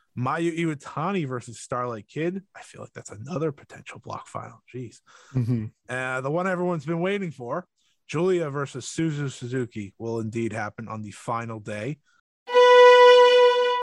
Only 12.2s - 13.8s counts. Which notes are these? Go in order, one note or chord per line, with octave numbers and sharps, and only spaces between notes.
B4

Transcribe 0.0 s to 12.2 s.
Mayu Iwatani versus Starlight Kid. I feel like that's another potential block final. Jeez. Mhm. Uh, the one everyone's been waiting for, Julia versus Suzu Suzuki, will indeed happen on the final day.